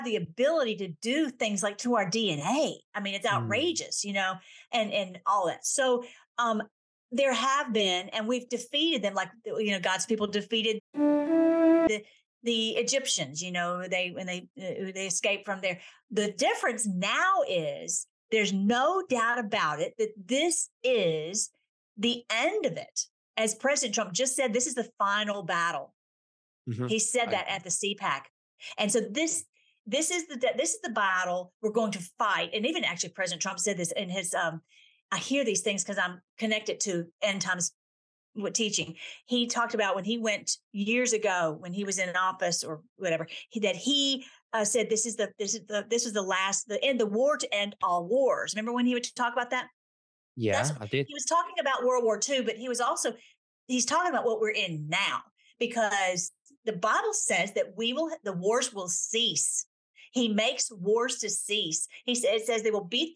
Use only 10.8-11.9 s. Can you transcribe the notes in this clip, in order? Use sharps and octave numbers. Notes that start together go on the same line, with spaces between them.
D4
E4